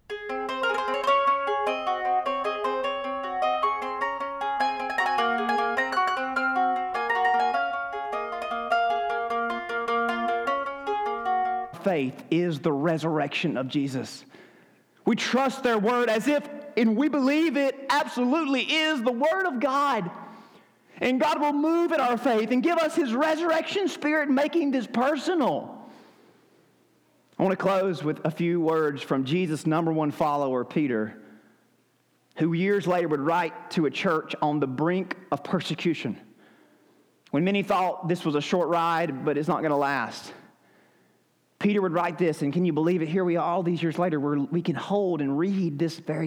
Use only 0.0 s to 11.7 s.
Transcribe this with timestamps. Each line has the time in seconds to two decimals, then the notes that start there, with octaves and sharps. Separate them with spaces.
0.10 G#4
0.29 C4
0.49 C4 C5
0.63 A#4
0.69 G#4
0.74 A#4
0.78 C5
0.88 C4
0.94 C#5
1.04 C5
1.07 C#4 C#5
1.27 C#4
1.47 G#4
1.67 C4 D#5
1.87 F#4
2.05 C4
2.26 C4 C#5
2.44 G#4 D#5
2.64 C4 C5
2.84 C4 C#5
3.04 C4
3.24 F#4
3.42 C4 D#5
3.62 G#4 C#6
3.82 C4 C6
4.01 C#4 A#5
4.20 C#4
4.41 G#4
4.60 C4 G#5
4.80 C4
4.90 G#5
4.98 F#4 A#5
5.06 G#5
5.18 A#3 F#5
5.38 G#4
5.49 G#5
5.58 A#3
5.77 C4 A#5
5.92 F#4 F#6
6.07 F#6
6.17 C4
6.36 C4 F6
6.56 F#4
6.76 C4
6.94 A#3 G#5
7.10 A#5
7.15 F#4
7.25 A#5
7.34 A#3
7.40 G#5
7.54 C#4 F5
7.73 C#4
7.93 G#4
8.12 A#3 D#5
8.32 F4
8.42 D#5
8.51 A#3
8.70 A#3 F5
8.90 G#4
9.10 A#3
9.30 A#3
9.50 F4
9.69 A#3
9.88 A#3
10.09 F4
10.28 A#3
10.47 C#4
10.66 C#4
10.87 G#4
11.06 A#3
11.25 F#4
11.45 A#3